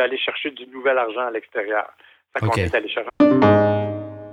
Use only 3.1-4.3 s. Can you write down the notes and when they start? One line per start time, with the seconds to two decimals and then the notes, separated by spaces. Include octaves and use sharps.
3.20 D4
3.31 C3
3.42 G#2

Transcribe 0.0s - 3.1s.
aller chercher du nouvel argent à l'extérieur. Fait qu'on est allé chercher,